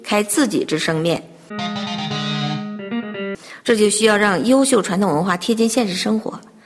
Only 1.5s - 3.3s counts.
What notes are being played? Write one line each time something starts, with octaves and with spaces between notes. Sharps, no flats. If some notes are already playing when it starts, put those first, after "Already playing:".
Already playing: G#3
F3
G3
F3
D#3
D3 G#3
G3
A#3
G#3
G3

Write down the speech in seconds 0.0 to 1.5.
开自己之生面，